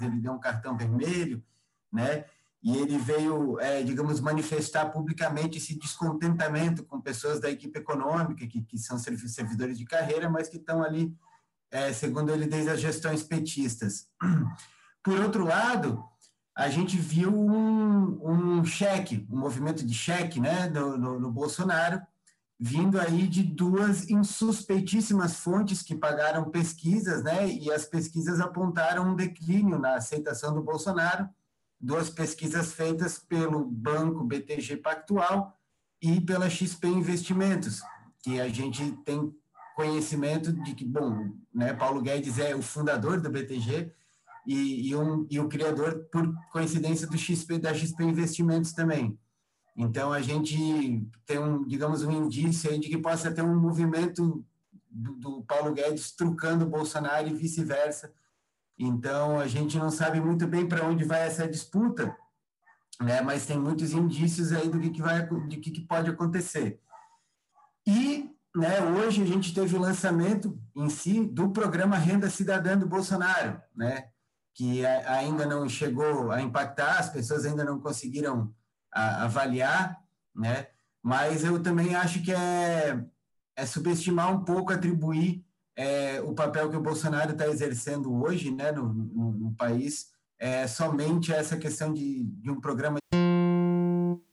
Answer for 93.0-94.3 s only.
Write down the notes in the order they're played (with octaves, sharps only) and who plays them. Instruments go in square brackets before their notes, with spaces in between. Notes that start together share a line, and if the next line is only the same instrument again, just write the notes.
[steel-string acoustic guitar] F3